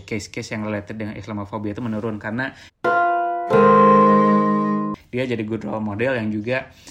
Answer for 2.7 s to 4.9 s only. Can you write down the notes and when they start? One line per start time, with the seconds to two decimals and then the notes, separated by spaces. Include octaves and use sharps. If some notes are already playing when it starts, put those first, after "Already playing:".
2.84 F4 B4
3.50 D#3 G#3 A4 C5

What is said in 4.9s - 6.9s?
dia jadi good role model yang juga